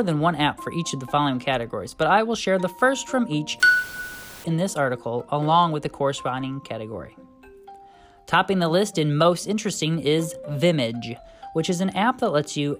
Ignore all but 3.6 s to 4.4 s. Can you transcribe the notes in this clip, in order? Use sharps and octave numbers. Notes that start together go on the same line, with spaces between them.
F#6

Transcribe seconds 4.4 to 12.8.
in this article along with the corresponding category. Topping the list and most interesting is Vimage, which is an app that lets you